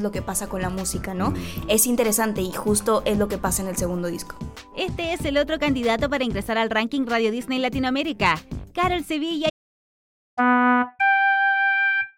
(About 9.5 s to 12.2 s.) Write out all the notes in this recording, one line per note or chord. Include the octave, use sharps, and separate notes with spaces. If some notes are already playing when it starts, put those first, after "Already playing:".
B3
G5